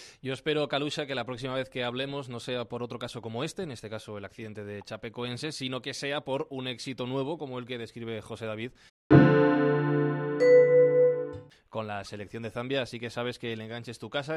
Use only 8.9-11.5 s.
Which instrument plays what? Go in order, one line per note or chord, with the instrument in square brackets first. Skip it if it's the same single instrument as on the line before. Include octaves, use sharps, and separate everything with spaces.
[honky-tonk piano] D3 F3 C4
[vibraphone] B4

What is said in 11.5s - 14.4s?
con la selección de Zambia. Así que sabes que el enganche es tu casa.